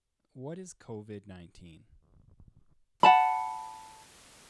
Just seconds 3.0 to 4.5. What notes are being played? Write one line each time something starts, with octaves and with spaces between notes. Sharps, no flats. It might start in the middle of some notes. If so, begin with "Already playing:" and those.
F#5 A5 B5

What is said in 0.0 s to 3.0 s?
what is COVID 19?